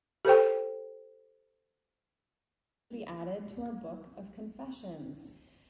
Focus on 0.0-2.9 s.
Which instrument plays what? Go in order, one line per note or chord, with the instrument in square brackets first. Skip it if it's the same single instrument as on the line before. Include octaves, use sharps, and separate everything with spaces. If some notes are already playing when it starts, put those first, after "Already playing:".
[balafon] G4 A4 C5 G5